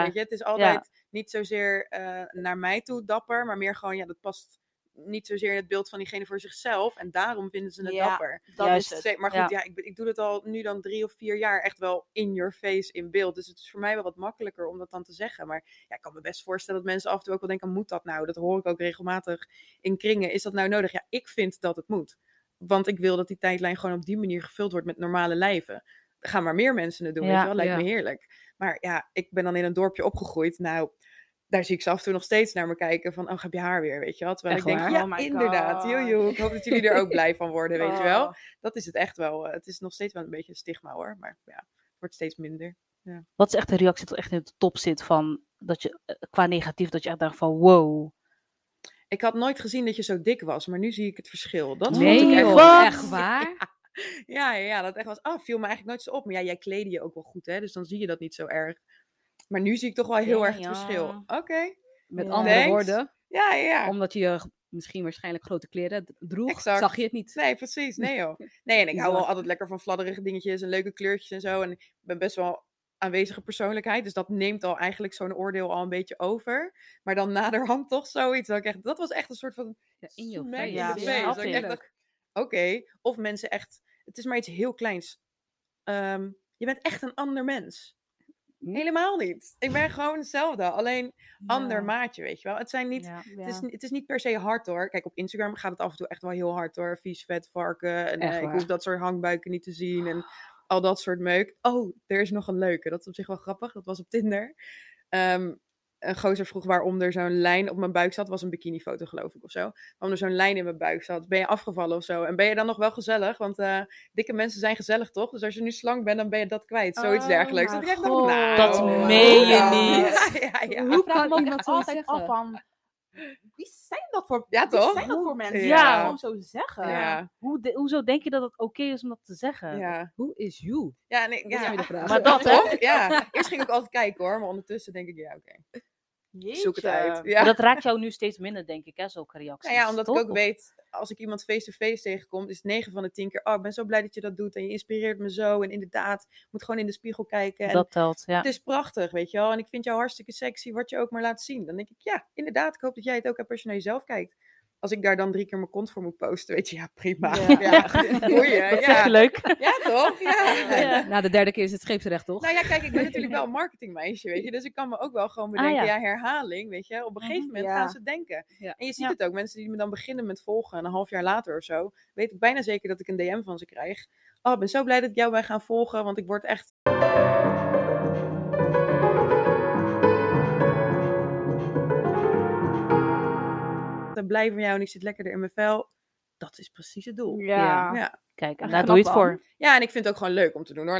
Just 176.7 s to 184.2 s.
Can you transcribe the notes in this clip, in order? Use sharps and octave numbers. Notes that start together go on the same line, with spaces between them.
C2 B2 C5 D5
D5 E5
C2 B2 C#5 D#5
G2 D#3
G2 D#3 C5 D5
A#4 C5
F#2 D#3
F#2 D#3
D5
D#2 D3 F3 B4 C#5
B4 C#5
D#2 D3 F3 C5 D5
F#4 G#4
E2 B2 G#4 A#4
A4 B4
E2 B2 B4 C#5
G#2 E3
G#2 E3 A4 B4
D2 C3 D#3
D2 C3 D#3 B4 C#5
F2 C#3 F3
F2 C#3 F3
D2 C3 D#3
D2 C3 D#3 B4 C#5
A4 B4
G#2 F3 F4 G4
F#4 G#4
G4 A4
G#2 F3 G#4 A#4
E2 C3 E3
E2 C3 E3 G#4 A#4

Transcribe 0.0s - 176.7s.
Weet je? Het is altijd niet zozeer eh, naar mij toe dapper, maar meer gewoon, ja, dat past niet zozeer in het beeld van diegene voor zichzelf. En daarom vinden ze het Ja, dapper. Dat Juist. is het. Maar goed, Ja. ja, ik, ik doe het al nu dan drie of vier jaar echt wel in your face in beeld. Dus het is voor mij wel wat makkelijker om dat dan te zeggen. Maar ja, ik kan me best voorstellen dat mensen af en toe ook wel denken, moet dat nou? Dat hoor ik ook regelmatig in kringen. Is dat nou nodig? Ja, ik vind dat het moet. Want ik wil dat die tijdlijn gewoon op die manier gevuld wordt met normale lijven. Gaan maar meer mensen het doen, Ja, weet je wel? Lijkt ja. me heerlijk. Maar ja, ik ben dan in een dorpje opgegroeid. Nou, daar zie ik ze af en toe nog steeds naar me kijken van, oh, heb je haar weer, weet je wel? Terwijl Echt ik denk, waar? ja, Oh inderdaad, joejoe. Ik hoop dat jullie er ook blij van worden, weet je wel? Oh. Dat is het echt wel. eh, Het is nog steeds wel een beetje een stigma hoor. Maar ja, het wordt steeds minder. Wat is echt een reactie dat echt in de top zit van, dat je, eh, qua negatief, dat je echt dacht van, wow. Ik had nooit gezien dat je zo dik was, maar nu zie ik het verschil. Dat Nee, vond ik echt... joh, Wat? echt waar? Ja, ja, ja, dat echt was. Ah, viel me eigenlijk nooit zo op. Maar ja, jij kleedde je ook wel goed, hè? Dus dan zie je dat niet zo erg. Maar nu zie ik toch wel heel Ja, erg het ja. verschil. Oké. Met Ja. andere Thanks. woorden, Ja, ja, ja. omdat je misschien waarschijnlijk grote kleren droeg, Exact. zag je het niet. Nee, precies. Nee joh. Nee, en ik hou wel altijd lekker van fladderige dingetjes en leuke kleurtjes en zo. En ik ben best wel aanwezige persoonlijkheid. Dus dat neemt al eigenlijk zo'n oordeel al een beetje over. Maar dan naderhand toch zoiets. Dat, ik echt, dat was echt een soort van Ja, in je face. Ja, ja, oké. Of mensen echt, het is maar iets heel kleins. Ehm, je bent echt een ander mens. Hm? Helemaal niet. Ik ben gewoon hetzelfde. Alleen ander maatje, weet je wel. Het zijn niet, Ja. Ja. het, is, het is niet per se hard hoor. Kijk, op Instagram gaat het af en toe echt wel heel hard hoor. Vies, vet, varken. En eh, ik hoef dat soort hangbuiken niet te zien. En al dat soort meuk. Oh, er is nog een leuke. Dat is op zich wel grappig. Dat was op Tinder. Ehm, een gozer vroeg waarom er zo'n lijn op mijn buik zat. was een bikinifoto geloof ik of zo. Waarom er zo'n lijn in mijn buik zat. Ben je afgevallen of zo? En ben je dan nog wel gezellig? Want eh, dikke mensen zijn gezellig toch? Dus als je nu slank bent, dan ben je dat kwijt. Zoiets Oh dergelijks. Dat echt god. nou, Dat meen je ja. niet. Ja, ja, ja. Hoe kan iemand altijd zeggen? af van... Wie zijn dat voor, Ja, wie toch? zijn dat voor mensen? Ja. Die dat gewoon zo zeggen. Ja. Hoe de- hoezo denk je dat het oké is om dat te zeggen? Ja. Who is you? Ja, nee, Dat is ja. weer de vraag. Maar dat, hè? Toch? Ja. Eerst ging ik altijd kijken hoor, maar ondertussen denk ik, ja, oké. Zoek het uit. Ja. dat raakt jou nu steeds minder, denk ik, hè, zulke reacties. Nou ja, omdat toch? ik ook weet, als ik iemand face-to-face tegenkom, is 9 van de 10 keer, oh, ik ben zo blij dat je dat doet en je inspireert me zo. En inderdaad, moet gewoon in de spiegel kijken. En Dat telt, ja. Het is prachtig, weet je wel. En ik vind jou hartstikke sexy, wat je ook maar laat zien. Dan denk ik, ja, inderdaad, ik hoop dat jij het ook hebt als je naar jezelf kijkt. Als ik daar dan drie keer mijn kont voor moet posten, weet je, ja, prima. Ja. Ja, boeien, Dat ja. je leuk. ja toch? Ja. Ja. Na de derde keer is het scheepsrecht, toch? Nou ja, kijk, ik ben natuurlijk wel een marketingmeisje, weet je. Dus ik kan me ook wel gewoon bedenken, Ah, ja. ja. herhaling, weet je. Op een gegeven moment Ja. gaan ze denken. Ja. En je ziet Ja. het ook, mensen die me dan beginnen met volgen en een half jaar later of zo, weet ik bijna zeker dat ik een DM van ze krijg. Oh, ik ben zo blij dat ik jou ben gaan volgen, want ik word echt